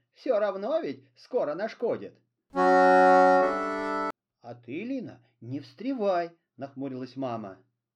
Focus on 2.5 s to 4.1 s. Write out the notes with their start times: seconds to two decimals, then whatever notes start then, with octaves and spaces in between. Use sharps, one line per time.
2.55 F#3 C#4 F#4
3.41 G3 D4 A4 E5